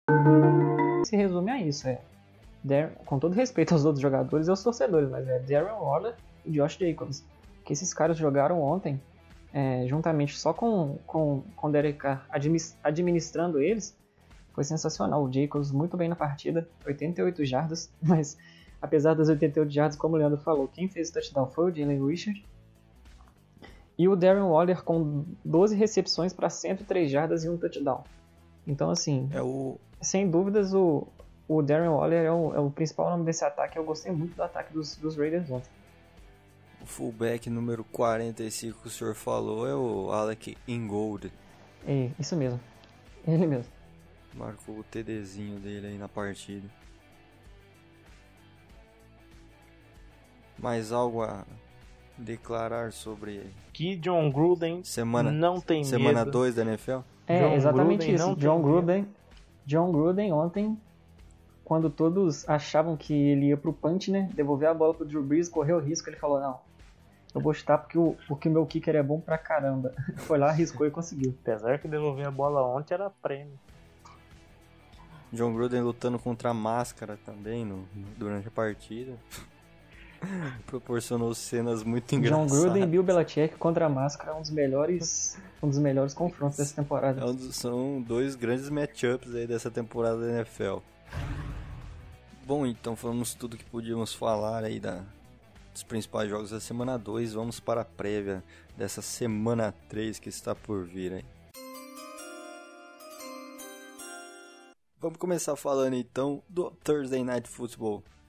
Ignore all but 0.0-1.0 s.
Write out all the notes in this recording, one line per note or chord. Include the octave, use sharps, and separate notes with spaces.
D3 D4
D3 D#4
D3 F4
D4
D4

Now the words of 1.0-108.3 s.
se resume a isso, é Darren, com todo respeito aos outros jogadores e aos torcedores, mas é Darren Waller e Josh Jacobs, que esses caras jogaram ontem, é, juntamente só com, com, com Derek Carr administrando eles, foi sensacional. O Jacobs muito bem na partida, 88 jardas, mas apesar das 88 jardas, como o Leandro falou, quem fez o touchdown foi o Jalen Richard. E o Darren Waller com 12 recepções para 103 jardas e um touchdown. Então, assim, é o... sem dúvidas, o, o Darren Waller é o, é o principal nome desse ataque. Eu gostei muito do ataque dos, dos Raiders ontem. O fullback número 45 que o senhor falou é o Alec Ingold. É, isso mesmo. Ele mesmo. Marcou o TDzinho dele aí na partida. Mais algo a declarar sobre ele? Que John Gruden semana, não tem Semana 2 da NFL? É, John exatamente Gruden isso. John Gruden. John Gruden ontem, quando todos achavam que ele ia pro punch, né? Devolver a bola pro Drew Brees, correu o risco, ele falou, não, eu vou chutar porque o, porque o meu kicker é bom pra caramba. Foi lá, arriscou e conseguiu. Apesar que devolver a bola ontem era prêmio. John Gruden lutando contra a máscara também no, durante a partida. Proporcionou cenas muito John engraçadas. Gruden e Bill Belichick contra a máscara é um dos melhores, um dos melhores confrontos dessa temporada. É um dos- são dois grandes matchups aí dessa temporada da NFL. Bom, então falamos tudo que podíamos falar aí da, dos principais jogos da semana 2. Vamos para a prévia dessa semana 3 que está por vir aí. Vamos começar falando então do Thursday Night Football